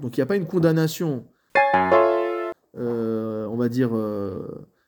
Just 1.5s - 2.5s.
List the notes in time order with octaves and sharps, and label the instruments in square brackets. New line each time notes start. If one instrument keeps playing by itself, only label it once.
[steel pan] C#5 G#5 [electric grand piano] A6 C7 D#7
[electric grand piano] F#2 [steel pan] G#5
[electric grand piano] F4 A4 E5 [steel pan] C#5 G#5 C6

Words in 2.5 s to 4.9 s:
euh, on va dire, euh,